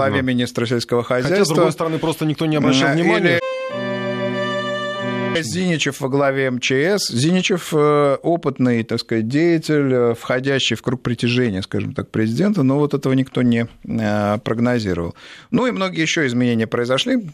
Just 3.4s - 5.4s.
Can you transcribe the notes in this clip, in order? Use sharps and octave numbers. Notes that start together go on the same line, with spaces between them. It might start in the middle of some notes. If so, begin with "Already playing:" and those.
Already playing: C5
B2 G3 D5
D5
B2 G3